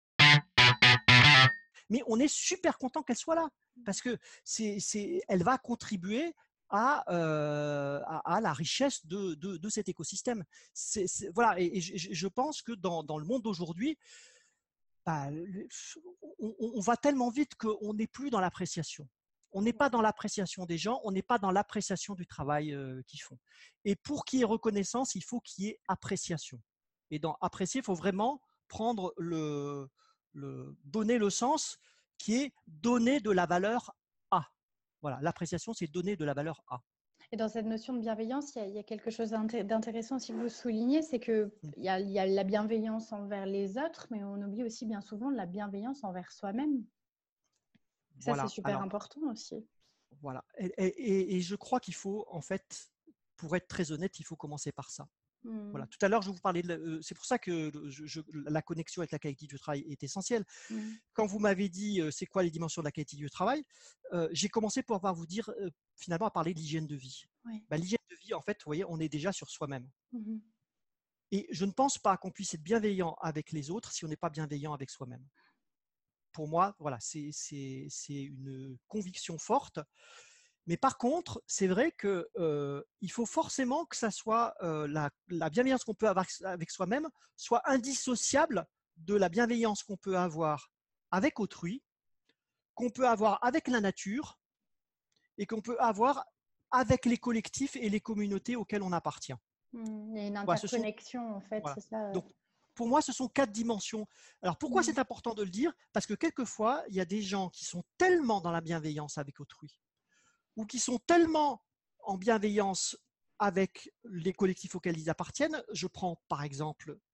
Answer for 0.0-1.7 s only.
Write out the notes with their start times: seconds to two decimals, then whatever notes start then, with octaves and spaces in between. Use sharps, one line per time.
0.20 D3
0.58 B2
0.83 B2
1.09 B2
1.24 D3
1.34 C3